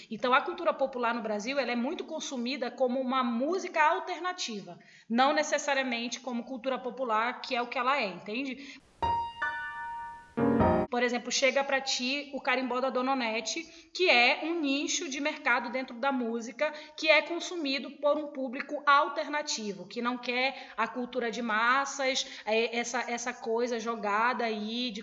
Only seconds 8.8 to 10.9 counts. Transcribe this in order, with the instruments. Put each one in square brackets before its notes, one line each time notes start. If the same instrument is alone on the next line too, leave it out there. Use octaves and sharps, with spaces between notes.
[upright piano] A#5
[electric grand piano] D6 F#6 A6
G2 C#3 A#3
[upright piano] A#1 [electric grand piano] G3 D#5 A#5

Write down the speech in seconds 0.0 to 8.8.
Então a cultura popular no Brasil ela é muito consumida como uma música alternativa não necessariamente como cultura popular, que é o que ela é, entende?